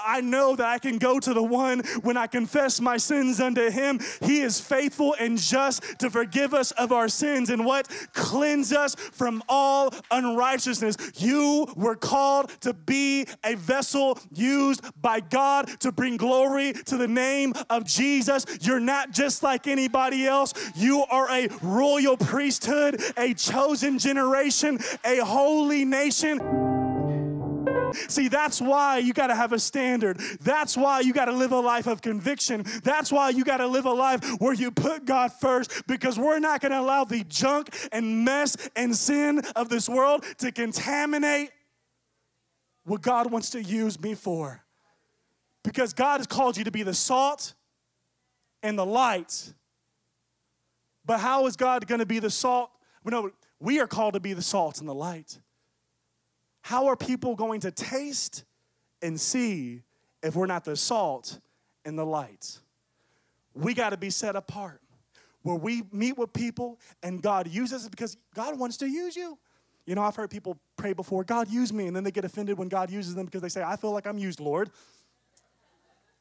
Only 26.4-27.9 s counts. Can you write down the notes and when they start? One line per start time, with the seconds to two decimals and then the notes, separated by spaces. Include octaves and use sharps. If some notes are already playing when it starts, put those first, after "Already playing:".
Already playing: G1 F2 D#4 G4
26.51 C3
26.95 D3
27.40 D2
27.67 C5
27.76 B4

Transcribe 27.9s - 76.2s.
See, that's why you got to have a standard. That's why you got to live a life of conviction. That's why you got to live a life where you put God first because we're not going to allow the junk and mess and sin of this world to contaminate what God wants to use me for. Because God has called you to be the salt and the light. But how is God going to be the salt? No, we are called to be the salt and the light. How are people going to taste and see if we're not the salt and the light? We got to be set apart where we meet with people and God uses us because God wants to use you. You know, I've heard people pray before, God, use me, and then they get offended when God uses them because they say, I feel like I'm used, Lord.